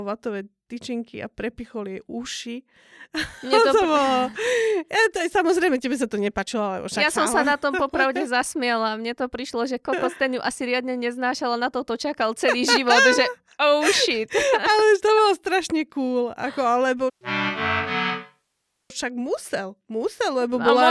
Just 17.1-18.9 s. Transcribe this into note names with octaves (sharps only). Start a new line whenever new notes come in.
B2 G3 D4
F#2 D3 A3
D3 F#3 B3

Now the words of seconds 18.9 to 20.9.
však musel, musel, lebo bola